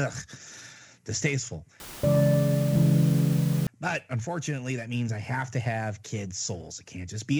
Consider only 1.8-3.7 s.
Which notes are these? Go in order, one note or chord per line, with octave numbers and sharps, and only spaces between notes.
C#3 E3 G#3 D5
C#3 E3 G#3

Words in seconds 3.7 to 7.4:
But unfortunately, that means I have to have kids' souls. It can't just be